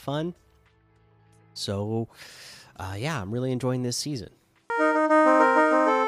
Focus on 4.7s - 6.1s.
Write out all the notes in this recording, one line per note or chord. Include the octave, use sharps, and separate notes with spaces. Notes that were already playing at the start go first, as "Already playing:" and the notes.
Already playing: A#4
D#4
D#4
D#4
C4
A#4
D#4
C4
A4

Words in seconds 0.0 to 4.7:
fun. So, uh, yeah, I'm really enjoying this season.